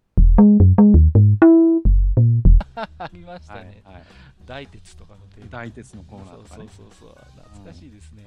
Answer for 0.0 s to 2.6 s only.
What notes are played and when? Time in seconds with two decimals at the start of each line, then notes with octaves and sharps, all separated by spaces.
0.18 E1
0.38 G#3
0.60 F#2
0.78 G#3
0.94 D#2
1.15 G#2
1.42 E4
1.85 F#1
2.17 A#2
2.45 E1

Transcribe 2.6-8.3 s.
ありましたはいね。はい。大鉄とかのテーマ大鉄のコーナーそうそうとかね。そうそう。懐かしいですね。